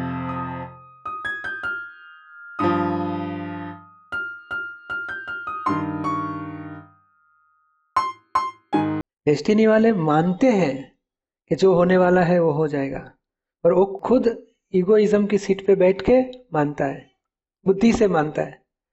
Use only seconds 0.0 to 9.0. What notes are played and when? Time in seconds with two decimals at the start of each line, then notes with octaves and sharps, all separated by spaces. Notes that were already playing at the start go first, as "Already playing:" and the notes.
Already playing: F2 C3 F3
0.29 D#6
1.06 D#6
1.25 G#6
1.44 G6
1.63 F6
2.59 G2 F3 D#6
4.12 F6
4.51 F6
4.90 F6
5.09 G6
5.28 F6
5.47 D#6
5.66 G2 D#3 C6
6.04 C#6
7.96 C6
8.35 C6
8.73 G#2 D#3 G#5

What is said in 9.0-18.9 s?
डेस्टिनी वाले मानते हैं कि जो होने वाला है वो हो जाएगा और वो खुद ईगोइज्म की सीट पे बैठ के मानता है बुद्धि से मानता है।